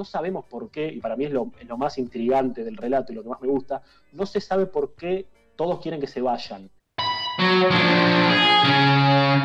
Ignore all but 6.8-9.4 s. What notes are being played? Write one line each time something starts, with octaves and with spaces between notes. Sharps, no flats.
B5
F#3
F3 D4
G#4
C#3 C#4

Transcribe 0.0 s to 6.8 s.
sabemos por qué, y para mí es lo, más intrigante del relato y lo que más me gusta, no se sabe por qué todos quieren que se vayan.